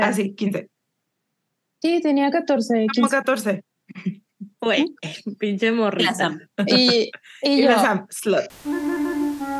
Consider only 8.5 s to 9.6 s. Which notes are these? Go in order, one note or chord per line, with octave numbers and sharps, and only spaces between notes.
D4
F4
D4
F4
D4
F4
D4
C#4